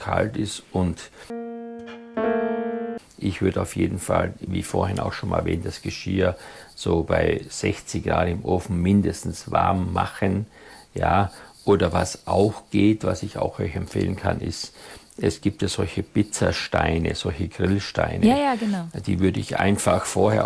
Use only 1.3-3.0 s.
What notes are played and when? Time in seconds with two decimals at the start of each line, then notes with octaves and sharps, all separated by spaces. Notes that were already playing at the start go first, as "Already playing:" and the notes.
Already playing: A#3
2.17 A3
2.24 A#3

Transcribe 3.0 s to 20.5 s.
Ich würde auf jeden Fall, wie vorhin auch schon mal erwähnt, das Geschirr so bei 60 Grad im Ofen mindestens warm machen. Ja, oder was auch geht, was ich auch euch empfehlen kann, ist, es gibt ja solche Pizzasteine, solche Grillsteine. Ja, ja, genau. Die würde ich einfach vorher